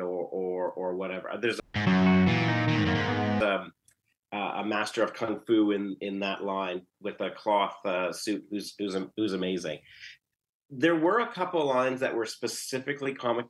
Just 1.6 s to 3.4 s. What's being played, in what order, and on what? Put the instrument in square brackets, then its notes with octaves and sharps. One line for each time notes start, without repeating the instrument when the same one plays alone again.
[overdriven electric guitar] G#2
[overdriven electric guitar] F#2 [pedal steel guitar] F#3
[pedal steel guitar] F#4
[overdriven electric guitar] A#2 [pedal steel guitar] E3
[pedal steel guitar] D#4
[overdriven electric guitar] A#2 [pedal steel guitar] D#3
[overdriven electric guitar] G#2
[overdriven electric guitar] F#2 [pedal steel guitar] A#3
[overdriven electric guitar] G#2
[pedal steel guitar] B3